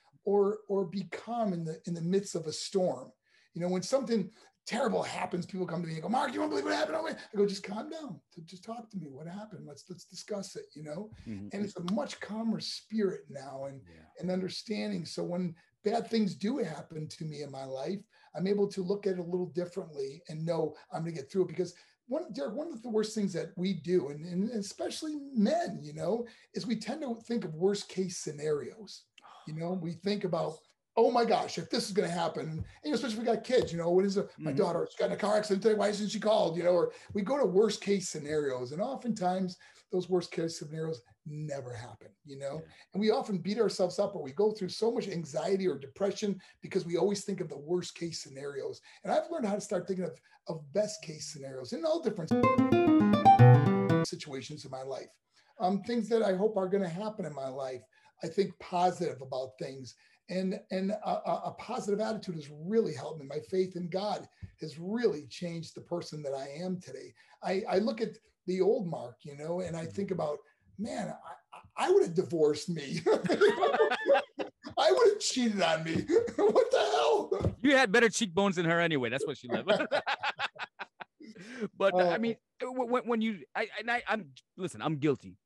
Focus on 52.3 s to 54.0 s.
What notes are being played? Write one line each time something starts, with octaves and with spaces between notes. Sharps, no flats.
B3
C5
C4
F4
D#4
G#3
D5
G5
B2
D3
G3
E3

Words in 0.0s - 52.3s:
or or be calm in the in the midst of a storm, you know, when something terrible happens, people come to me and go, Mark, you won't believe what happened. I go, just calm down. Just talk to me. What happened? Let's let's discuss it, you know. Mhm. And it's a much calmer spirit now and Yeah. and understanding. So when bad things do happen to me in my life, I'm able to look at it a little differently and know I'm going to get through it because one, Derek, one of the worst things that we do, and, and especially men, you know, is we tend to think of worst case scenarios. You know, we think about, oh my gosh, if this is going to happen, and you know, especially if we got kids, you know, what is it? My Mhm. daughter got in a car accident today. Why isn't she called? You know, or we go to worst case scenarios, and oftentimes those worst case scenarios never happen. You know, Yeah. and we often beat ourselves up or we go through so much anxiety or depression because we always think of the worst case scenarios. And I've learned how to start thinking of, of best case scenarios in all different